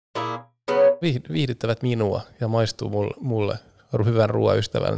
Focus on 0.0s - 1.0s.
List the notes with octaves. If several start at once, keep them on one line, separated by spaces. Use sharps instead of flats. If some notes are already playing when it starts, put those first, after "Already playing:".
A#2 A#3 E4 G#4
C#3 F#3 B3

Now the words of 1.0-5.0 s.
viih- viihdyttävät minua ja maistuu mulle, hyvän ruoan ystävällä,